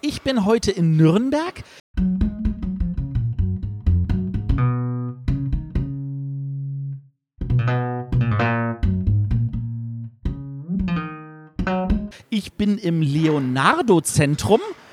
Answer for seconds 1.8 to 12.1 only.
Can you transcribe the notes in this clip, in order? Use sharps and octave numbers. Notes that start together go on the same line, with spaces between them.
F#3
G#3
G#3
F#3
F3
C#3
A#2
F#2
G#2
F2
F#2
G#2
C#3
B2
C#3
D#3
C#3
C#3
B2
A#2
B2
B2
A#2
G#2
A#2
F#2
G#2
A#2
A#2
C#3
G#3
F#3
F3
D#3
F3
F#3
G#3